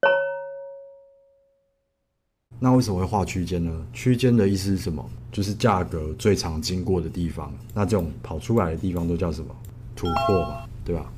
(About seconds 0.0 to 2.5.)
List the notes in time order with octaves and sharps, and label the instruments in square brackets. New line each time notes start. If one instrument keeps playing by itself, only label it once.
[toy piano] C#5 A#5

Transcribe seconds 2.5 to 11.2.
那为什么会画区间呢？区间的意思是什么？就是价格最常经过的地方。那这种跑出来的地方都叫什么？突破嘛，对吧？